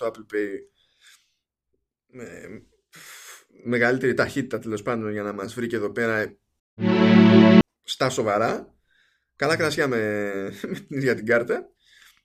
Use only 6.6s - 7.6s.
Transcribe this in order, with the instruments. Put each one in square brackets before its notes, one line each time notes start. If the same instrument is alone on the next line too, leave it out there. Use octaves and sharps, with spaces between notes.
[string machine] A2 F#3 A3 E4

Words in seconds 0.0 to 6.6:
του Apple Pay με μεγαλύτερη ταχύτητα τέλος πάντων για να μας βρει και εδώ πέρα